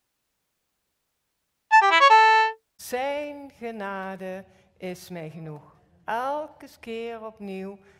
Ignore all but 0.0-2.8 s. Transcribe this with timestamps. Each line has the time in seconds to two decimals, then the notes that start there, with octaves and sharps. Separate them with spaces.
1.72 A5
1.82 G4
1.91 E4
2.01 C#5
2.10 A4